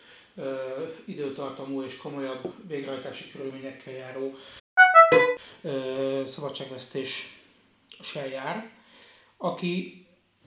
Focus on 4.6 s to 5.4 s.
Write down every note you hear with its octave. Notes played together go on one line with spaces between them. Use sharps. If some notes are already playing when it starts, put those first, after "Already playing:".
F#5
E5
B4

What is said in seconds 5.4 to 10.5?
ö, szabadságvesztéssel jár, aki